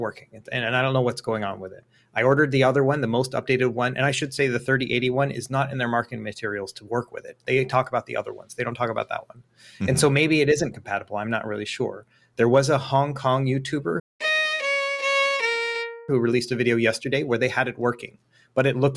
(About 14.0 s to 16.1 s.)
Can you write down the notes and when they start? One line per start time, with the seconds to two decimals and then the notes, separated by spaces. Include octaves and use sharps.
14.21 D#5
14.62 C#5
15.02 C#5
15.41 A#4